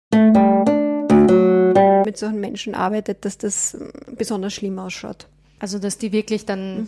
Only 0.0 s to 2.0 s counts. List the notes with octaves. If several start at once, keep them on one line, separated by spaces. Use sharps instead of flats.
A3
G3
D4
D2
F#3
G3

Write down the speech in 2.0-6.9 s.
mit solchen Menschen arbeitet, dass das ähm, besonders schlimm ausschaut. Also dass die wirklich dann mhm.